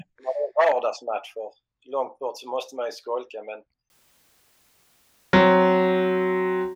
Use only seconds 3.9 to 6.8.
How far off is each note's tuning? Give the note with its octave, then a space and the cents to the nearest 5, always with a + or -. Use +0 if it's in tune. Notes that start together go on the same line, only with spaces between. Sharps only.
F#3 +0 C4 +0